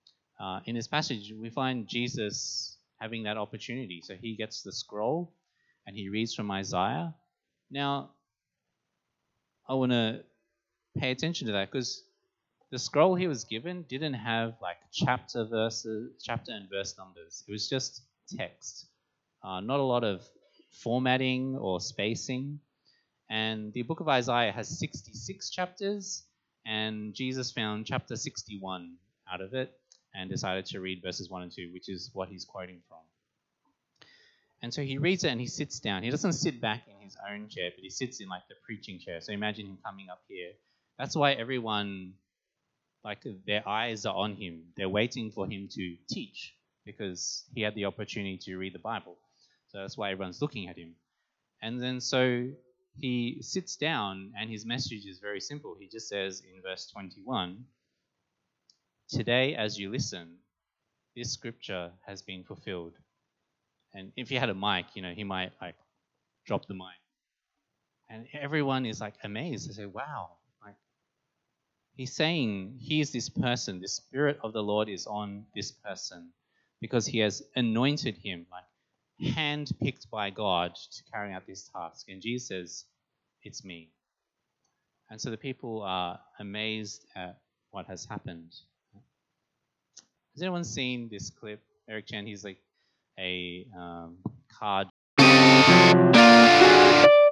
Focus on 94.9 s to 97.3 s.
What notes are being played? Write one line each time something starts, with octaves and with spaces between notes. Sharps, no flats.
C#3 C4 G4 A4 D#5
C3 F3 F#3
D3 A#3 F4 D5
F#4 G#4
D5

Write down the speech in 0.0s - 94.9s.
uh, in this passage, we find Jesus having that opportunity. So he gets the scroll and he reads from Isaiah. Now, I want to pay attention to that because the scroll he was given didn't have like chapter verses, chapter and verse numbers. It was just text, uh, not a lot of formatting or spacing. And the book of Isaiah has 66 chapters, and Jesus found chapter 61 out of it and decided to read verses 1 and 2, which is what he's quoting from. And so he reads it and he sits down. He doesn't sit back in his own chair, but he sits in like the preaching chair. So imagine him coming up here. That's why everyone like their eyes are on him. They're waiting for him to teach because he had the opportunity to read the Bible. So that's why everyone's looking at him. And then so he sits down and his message is very simple. He just says in verse 21 Today, as you listen, this scripture has been fulfilled. And if he had a mic, you know, he might like drop the mic. And everyone is like amazed. They say, wow, like He's saying, Here's this person, the Spirit of the Lord is on this person because He has anointed him, like handpicked by God to carry out this task. And Jesus says, It's me. And so the people are amazed at what has happened. Has anyone seen this clip? Eric Chien, he's like a um, card